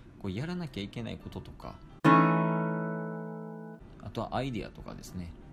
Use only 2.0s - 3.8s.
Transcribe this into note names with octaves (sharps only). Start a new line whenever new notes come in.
E3 A3 C#4 D#4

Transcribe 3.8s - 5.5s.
あとはアイデアとかですね、